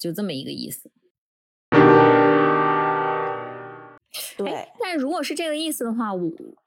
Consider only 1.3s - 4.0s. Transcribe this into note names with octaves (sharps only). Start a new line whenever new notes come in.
B2 D#3 D4 G4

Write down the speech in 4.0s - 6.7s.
对，但如果是这个意思的话，我